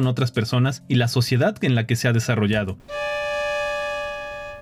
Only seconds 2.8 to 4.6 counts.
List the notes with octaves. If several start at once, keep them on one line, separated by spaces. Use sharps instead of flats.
D5 G#5